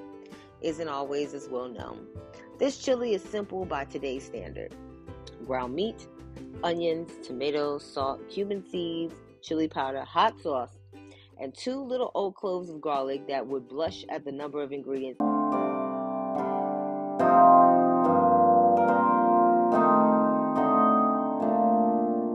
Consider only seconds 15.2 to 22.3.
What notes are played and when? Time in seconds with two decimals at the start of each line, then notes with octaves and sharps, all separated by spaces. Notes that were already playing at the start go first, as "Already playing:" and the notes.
Already playing: D3 A3 C4 F5
15.52 C3 G3 D4 D5
16.35 D3 G3 D4
17.19 C3 F3 C4 D#4
18.04 G2 F3 A#3 D4
18.77 A#4
18.88 A#2 F3 C4 C5
19.72 D#3 A3 C4 D#4
20.56 D3 A3 C4 D#4 D#5
21.40 A#2 A3 D4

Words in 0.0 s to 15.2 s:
isn't always as well known. This chili is simple by today's standard ground meat, onions, tomatoes, salt, cumin seeds, chili powder, hot sauce, and two little old cloves of garlic that would blush at the number of ingredients